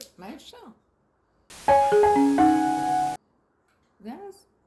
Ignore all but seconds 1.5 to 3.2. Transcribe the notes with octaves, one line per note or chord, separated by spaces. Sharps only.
C#5 G#5
G#4
G#5
C#4
D#4 F#5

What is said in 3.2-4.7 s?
ואז,